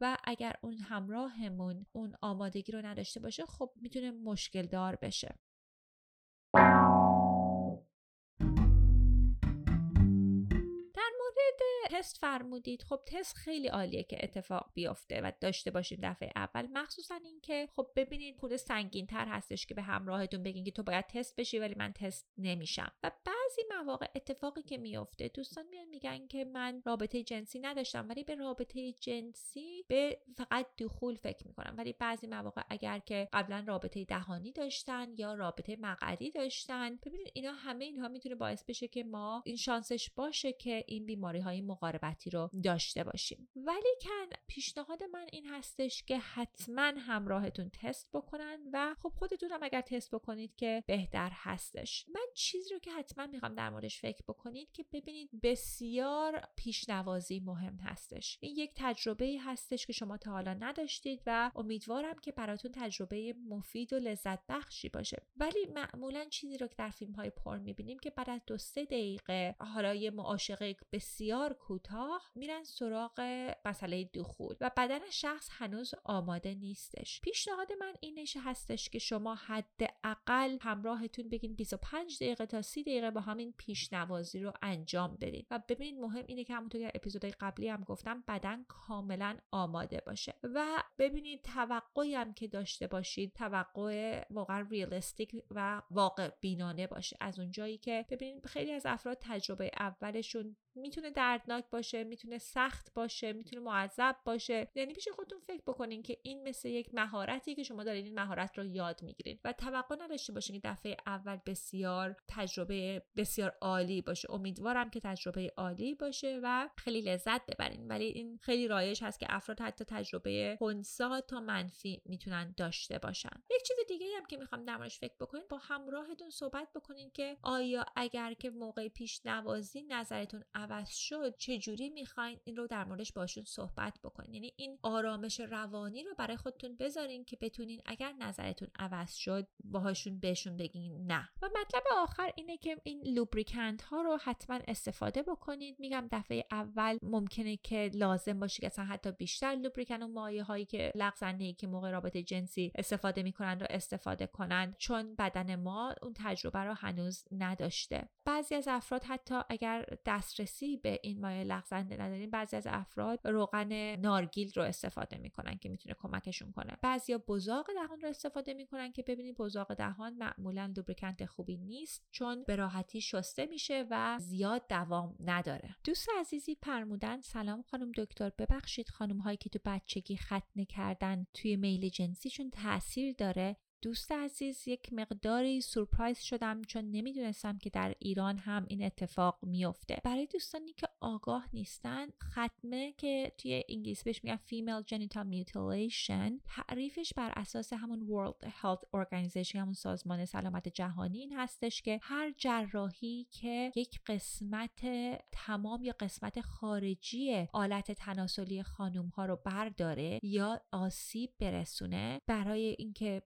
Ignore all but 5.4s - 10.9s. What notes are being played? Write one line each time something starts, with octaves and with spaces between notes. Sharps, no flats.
F#2 B2 F#3 C4
F1 D#4
F#1 B3
D3
E3
G2
F4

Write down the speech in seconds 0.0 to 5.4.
و اگر اون همراهمون اون آمادگی رو نداشته باشه خب می‌تونه مشکل دار بشه.